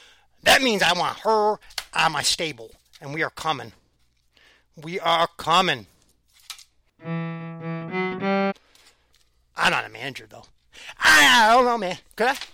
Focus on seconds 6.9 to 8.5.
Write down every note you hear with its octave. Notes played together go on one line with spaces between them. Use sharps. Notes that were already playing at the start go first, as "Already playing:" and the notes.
E3
E3
F#3
G3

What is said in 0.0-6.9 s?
That means I want her on my stable, and we are coming. We are coming.